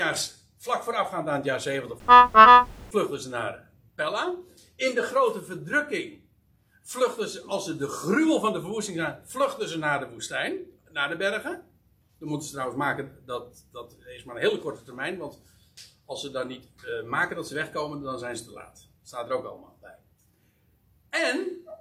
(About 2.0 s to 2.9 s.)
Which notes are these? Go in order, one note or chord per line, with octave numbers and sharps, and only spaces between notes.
B3
A3
B3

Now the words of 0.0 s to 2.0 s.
jaar, vlak voorafgaand aan het jaar 70,